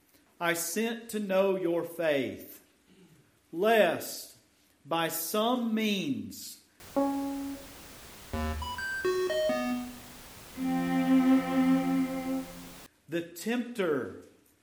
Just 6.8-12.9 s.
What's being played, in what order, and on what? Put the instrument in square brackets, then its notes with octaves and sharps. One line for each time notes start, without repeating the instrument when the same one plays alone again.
[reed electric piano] C#4
[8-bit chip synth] D#2
B5
G6
F#4
D#5
B3
[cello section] F3 C4